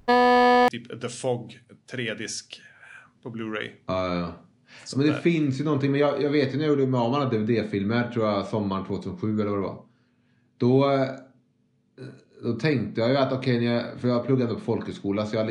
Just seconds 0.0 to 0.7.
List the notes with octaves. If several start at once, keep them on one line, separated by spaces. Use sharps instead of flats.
B3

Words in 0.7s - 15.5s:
Typ The Fog 3-disk på Blu-ray. Ja, ja, ja. Men det där. finns ju någonting. Men jag, jag vet ju när jag gjorde med alla DVD-filmer, tror jag sommaren 2007 eller vad det var. Då, eh, då tänkte jag ju att okej, jag- för jag pluggade på folkhögskola så jag hade